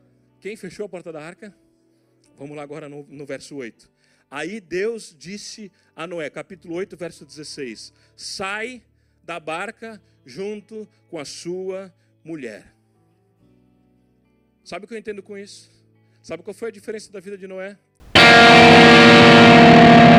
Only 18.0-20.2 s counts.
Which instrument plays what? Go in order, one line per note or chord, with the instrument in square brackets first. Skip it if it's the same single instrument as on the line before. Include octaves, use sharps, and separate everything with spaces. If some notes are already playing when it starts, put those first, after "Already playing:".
[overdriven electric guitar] E2 A#3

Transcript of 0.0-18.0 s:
Quem fechou a porta da arca? Vamos lá agora no, no verso 8. Aí Deus disse a Noé, capítulo 8, verso 16: Sai da barca junto com a sua mulher. Sabe o que eu entendo com isso? Sabe qual foi a diferença da vida de Noé?